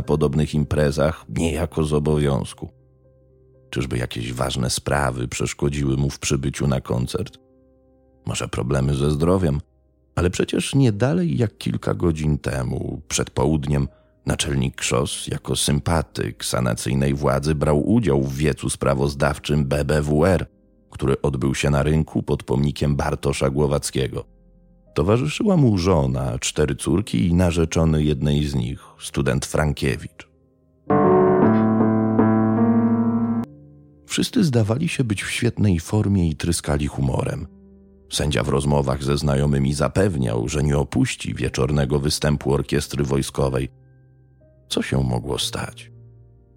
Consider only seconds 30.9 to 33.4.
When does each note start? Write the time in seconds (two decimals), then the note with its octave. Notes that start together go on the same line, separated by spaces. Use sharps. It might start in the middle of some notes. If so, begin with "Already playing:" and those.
Already playing: G#1 G2 D3
31.04 F#3
31.42 A2
31.80 A2
32.19 A2
32.57 A#3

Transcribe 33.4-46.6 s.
Wszyscy zdawali się być w świetnej formie i tryskali humorem. Sędzia w rozmowach ze znajomymi zapewniał, że nie opuści wieczornego występu orkiestry wojskowej. Co się mogło stać?